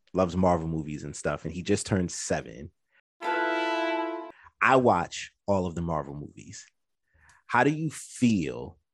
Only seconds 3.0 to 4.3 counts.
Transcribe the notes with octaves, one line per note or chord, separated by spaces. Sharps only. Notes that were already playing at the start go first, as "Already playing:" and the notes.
E4 F4 A4 B4 F5 A5 B5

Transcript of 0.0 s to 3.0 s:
loves Marvel movies and stuff, and he just turned seven.